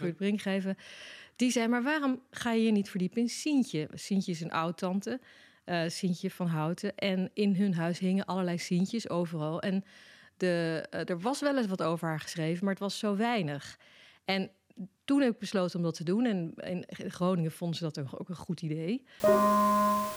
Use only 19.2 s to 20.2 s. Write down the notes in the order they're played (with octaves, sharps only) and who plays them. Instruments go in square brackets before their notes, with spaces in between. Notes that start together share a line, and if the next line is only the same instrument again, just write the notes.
[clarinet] G#3 [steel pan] G4 D#5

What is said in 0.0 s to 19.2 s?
Geurt Brinkgeven... die zei, maar waarom ga je je niet verdiepen in Sientje? Sientje is een oud-tante, uh, Sientje van Houten. En in hun huis hingen allerlei Sientjes overal. En de, uh, er was wel eens wat over haar geschreven, maar het was zo weinig. En toen heb ik besloten om dat te doen. En in Groningen vonden ze dat ook een goed idee.